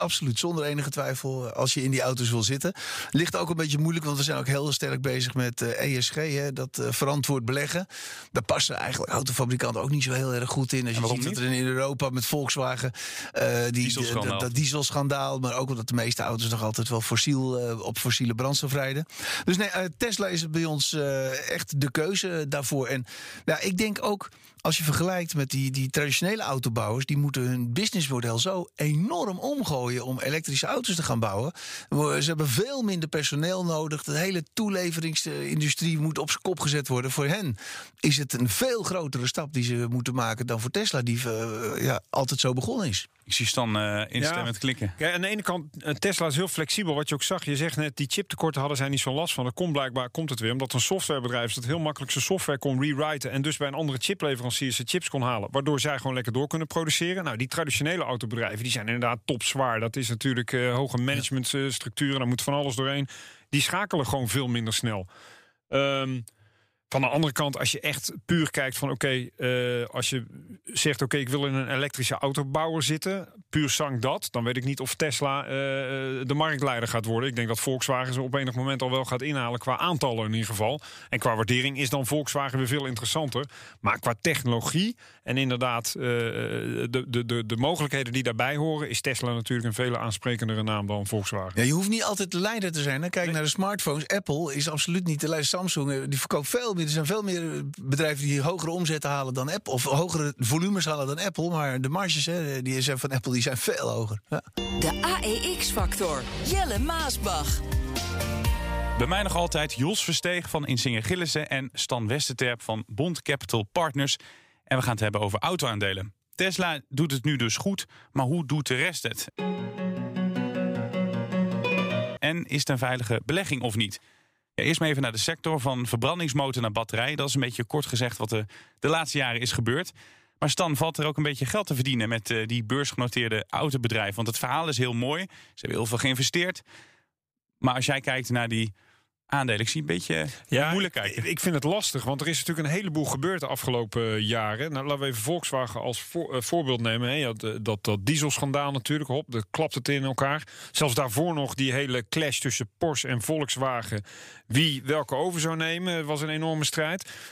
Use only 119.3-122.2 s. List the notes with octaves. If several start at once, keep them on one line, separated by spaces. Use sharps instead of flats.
F#3 G#4
A#2
F#3
B2
F#3
B2 B3
F#3
A#2
F#3
A#2
F#3
A#2
B4
F#3
D5
A#2 D#5